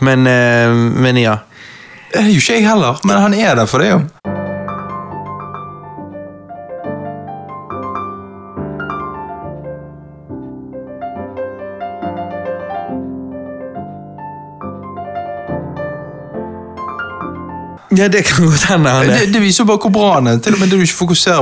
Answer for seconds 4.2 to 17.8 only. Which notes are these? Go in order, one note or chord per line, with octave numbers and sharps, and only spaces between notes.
G1 G2 F3 D5
D5
D5
D6
D6
C6
G1 G2 G3 A5
C6
D6
D6
A5
G2 F3 D4 D5
D5
D5
F5
D5
C5
F5
G2 D3 A3 D4 D5
D5
F5
G5
C6
G2 G3 C4 D6
C6
D6
D2 D3 G3
F6
D6
C6
A5
F5
D2 D3 F3 D5
C5
C2 C3 G3 D4
C5
D5
F5
G2 G3 C4 D5
C5
D5
F5
G2 F3 D4 F5
F5
D5
C5
D5
G5
F5
F2 C3 G3 C4
D5
D5
C5
G1 G2 D3 F5
A5
G1 G2 G3 C4 D6
C6
F5
D5
F5
D5
D5
F1 F2 D3 F3 D5
D5
F2 F3 A3 C4
C6
D6
F6
C6
F1 F2 F3 D4 D6
C6
A5